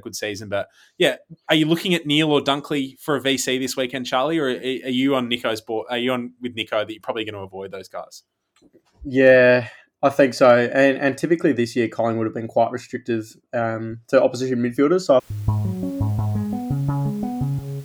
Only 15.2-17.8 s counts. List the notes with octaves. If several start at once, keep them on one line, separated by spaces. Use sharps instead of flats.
G#2
G#2
F#3
C#4
G#2
G#2
G#3
B3
C#3
C#3
G#3
B3
C#3
C#3